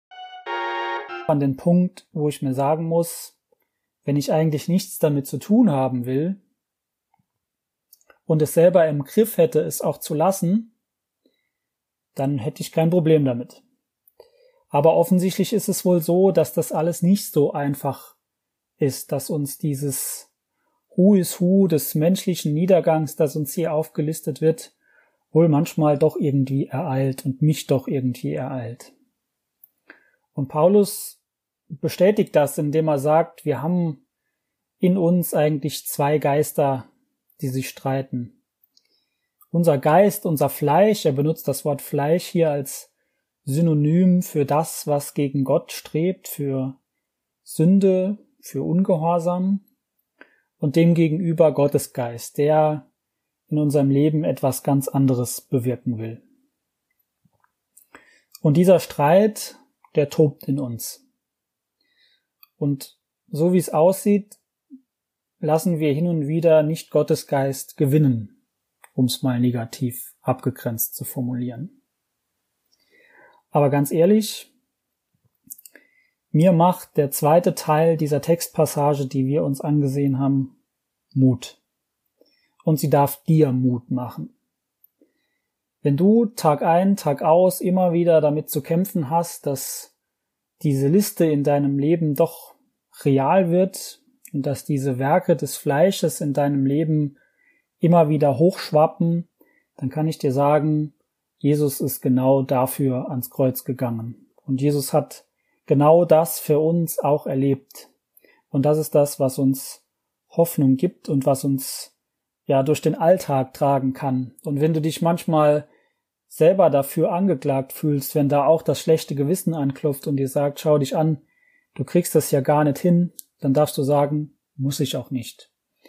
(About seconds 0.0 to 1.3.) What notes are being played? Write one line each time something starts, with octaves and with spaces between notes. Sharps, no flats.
F#5
F4 G#4 A#4 C#5 G5 A#5
F4 G5 E6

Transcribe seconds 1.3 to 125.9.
an den Punkt, wo ich mir sagen muss, wenn ich eigentlich nichts damit zu tun haben will und es selber im Griff hätte, es auch zu lassen, dann hätte ich kein Problem damit. Aber offensichtlich ist es wohl so, dass das alles nicht so einfach ist, dass uns dieses Who is Who des menschlichen Niedergangs, das uns hier aufgelistet wird, wohl manchmal doch irgendwie ereilt und mich doch irgendwie ereilt. Und Paulus bestätigt das, indem er sagt, wir haben in uns eigentlich zwei Geister, die sich streiten. Unser Geist, unser Fleisch, er benutzt das Wort Fleisch hier als Synonym für das, was gegen Gott strebt, für Sünde, für Ungehorsam und demgegenüber Gottes Geist, der in unserem Leben etwas ganz anderes bewirken will. Und dieser Streit, der tobt in uns. Und so wie es aussieht, lassen wir hin und wieder nicht Gottes Geist gewinnen, um es mal negativ abgegrenzt zu formulieren. Aber ganz ehrlich, mir macht der zweite Teil dieser Textpassage, die wir uns angesehen haben, Mut. Und sie darf dir Mut machen. Wenn du Tag ein, Tag aus immer wieder damit zu kämpfen hast, dass diese Liste in deinem Leben doch real wird und dass diese Werke des Fleisches in deinem Leben immer wieder hochschwappen, dann kann ich dir sagen, Jesus ist genau dafür ans Kreuz gegangen. Und Jesus hat genau das für uns auch erlebt. Und das ist das, was uns Hoffnung gibt und was uns ja durch den Alltag tragen kann. Und wenn du dich manchmal selber dafür angeklagt fühlst, wenn da auch das schlechte Gewissen anklopft und dir sagt, schau dich an, du kriegst das ja gar nicht hin, dann darfst du sagen, muss ich auch nicht.